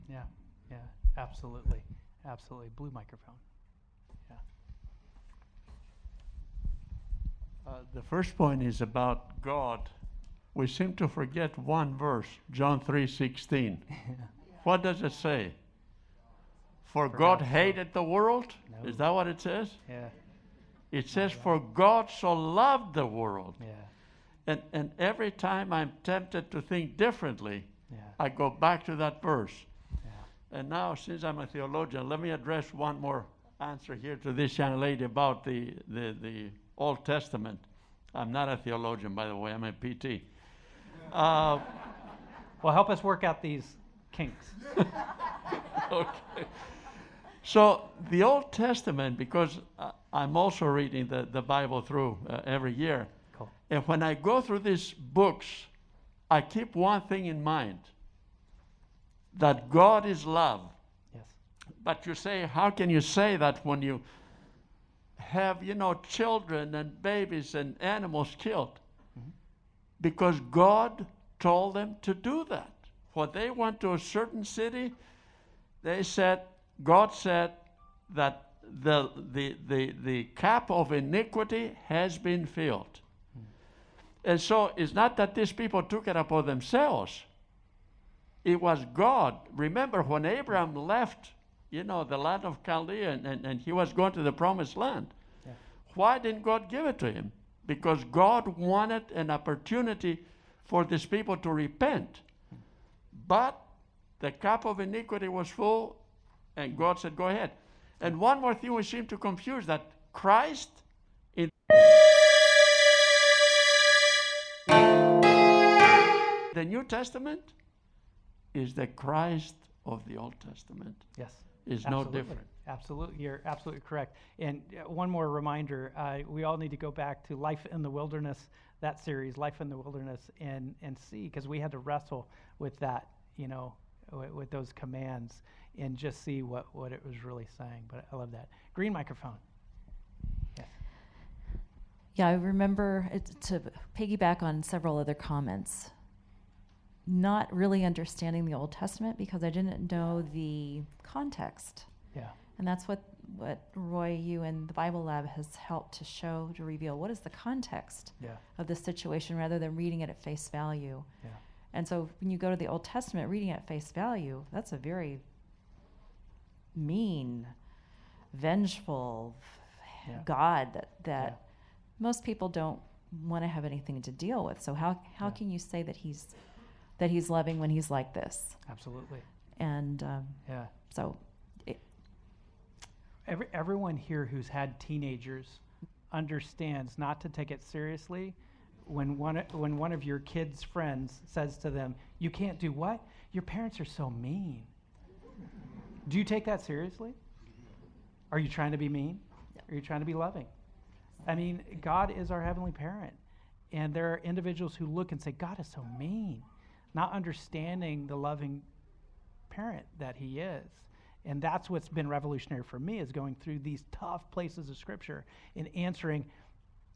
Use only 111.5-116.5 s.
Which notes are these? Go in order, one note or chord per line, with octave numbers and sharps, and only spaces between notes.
D5 D#5 G#6 B6
D#3 F3 A3
G#4 E5
G4 A#4